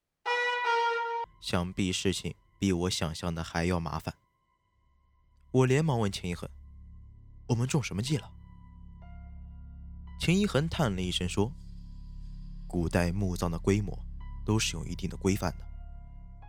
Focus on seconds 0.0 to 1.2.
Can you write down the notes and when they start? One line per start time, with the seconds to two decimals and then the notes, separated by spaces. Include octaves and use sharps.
0.26 B4
0.65 A#4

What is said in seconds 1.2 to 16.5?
想必事情比我想象的还要麻烦。我连忙问秦一恒：“我们中什么计了？”秦一恒叹了一声说：“古代墓葬的规模都是有一定的规范的。”